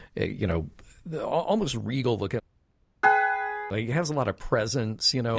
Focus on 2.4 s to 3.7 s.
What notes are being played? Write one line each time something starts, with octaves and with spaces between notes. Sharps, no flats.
G#4 B4 G5 F#6